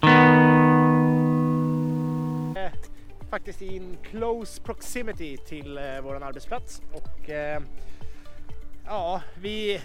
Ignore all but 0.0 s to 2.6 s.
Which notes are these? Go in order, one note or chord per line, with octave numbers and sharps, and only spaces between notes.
D#3 B3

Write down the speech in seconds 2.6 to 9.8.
eh, faktiskt i en close proximity till eh, våran arbetsplats och eh, ja, vi